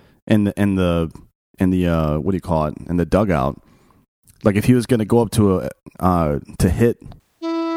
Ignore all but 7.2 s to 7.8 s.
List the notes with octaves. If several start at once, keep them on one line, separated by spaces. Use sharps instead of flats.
E4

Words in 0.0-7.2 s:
in the in the in the uh, what do you call it in the dugout. Like if he was going to go up to a uh, to hit